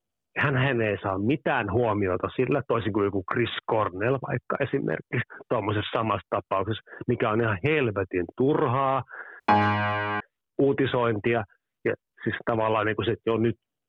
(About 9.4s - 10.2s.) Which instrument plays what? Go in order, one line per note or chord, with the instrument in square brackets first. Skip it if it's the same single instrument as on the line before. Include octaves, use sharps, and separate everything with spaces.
[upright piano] G#2 G#5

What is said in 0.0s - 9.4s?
hän, hän ei saa mitään huomiota sillä, toisin kuin joku Chris Cornell vaikka esimerkiksi tuommoisessa samassa tapauksessa, mikä on ihan helvetin turhaa